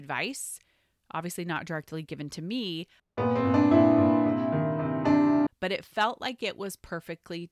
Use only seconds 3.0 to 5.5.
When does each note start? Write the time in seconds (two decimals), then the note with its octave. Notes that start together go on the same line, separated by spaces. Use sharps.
3.17 A#2 B3
3.36 C4
3.45 A#2
3.54 D4
3.71 A#2 E4
3.98 A#2
4.25 C3
4.52 D#3
4.79 C3
5.05 C3 D4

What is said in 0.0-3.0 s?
advice, obviously not directly given to me,